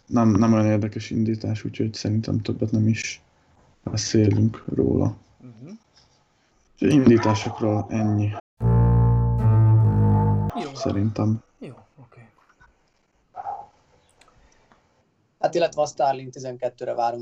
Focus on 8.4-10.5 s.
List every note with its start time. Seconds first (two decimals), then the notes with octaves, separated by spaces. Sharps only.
8.61 A#1
9.39 A2
9.80 G#1